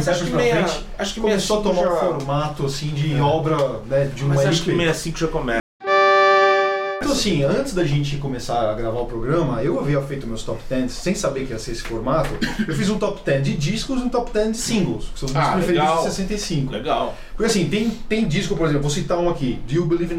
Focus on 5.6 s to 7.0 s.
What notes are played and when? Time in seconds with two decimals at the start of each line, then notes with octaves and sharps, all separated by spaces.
5.85 G4 D5